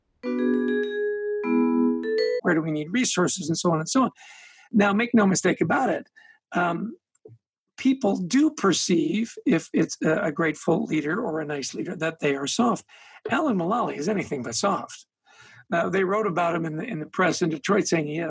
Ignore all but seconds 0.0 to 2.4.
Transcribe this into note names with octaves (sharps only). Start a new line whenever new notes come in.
B3 D4 F#4 B4
G#4
G#4
G#4
G#4
G#3 B3 E4
A4
B4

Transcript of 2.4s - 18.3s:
Where do we need resources? And so on and so on. Now, make no mistake about it. Um, people do perceive, if it's a, grateful leader or a nice leader, that they are soft. Alan Mulally is anything but soft. Now, they wrote about him in the, in the press in Detroit saying he had